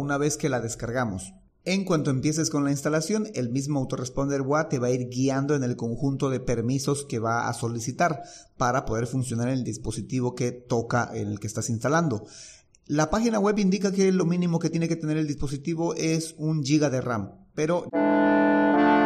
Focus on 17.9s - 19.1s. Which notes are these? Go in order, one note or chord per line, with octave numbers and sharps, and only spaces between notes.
A2 E3 G#3 D4
D3 F3 A3 D4